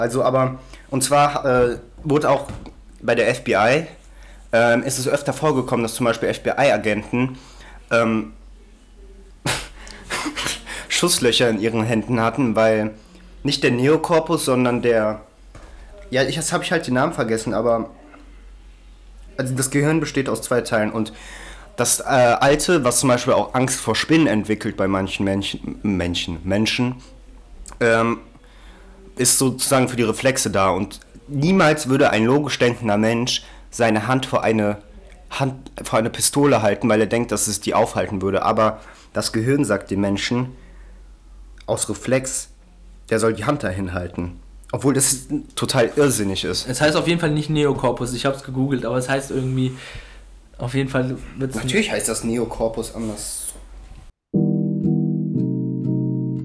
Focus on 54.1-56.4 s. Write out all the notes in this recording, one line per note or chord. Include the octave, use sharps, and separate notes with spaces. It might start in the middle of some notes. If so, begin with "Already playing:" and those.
D#3 G3 B3 E4
D#3 G3 B3 E4
C3 F#3 A3 D#4
C3 F#3 A3 D#4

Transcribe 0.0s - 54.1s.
Also, aber. Und zwar äh, wurde auch bei der FBI. Ähm, ist es öfter vorgekommen, dass zum Beispiel FBI-Agenten ähm, Schusslöcher in ihren Händen hatten, weil nicht der Neokorpus, sondern der. Ja, ich, jetzt habe ich halt den Namen vergessen, aber. Also das Gehirn besteht aus zwei Teilen und das äh, alte, was zum Beispiel auch Angst vor Spinnen entwickelt bei manchen Menschen, Menschen, Menschen ähm, ist sozusagen für die Reflexe da und niemals würde ein logisch denkender Mensch seine Hand vor eine Hand vor eine Pistole halten, weil er denkt, dass es die aufhalten würde. Aber das Gehirn sagt dem Menschen aus Reflex, der soll die Hand dahin halten. Obwohl das total irrsinnig ist. Es heißt auf jeden Fall nicht Neocorpus, ich habe es gegoogelt, aber es heißt irgendwie. Auf jeden Fall wird es Natürlich heißt das Neokorpus anders.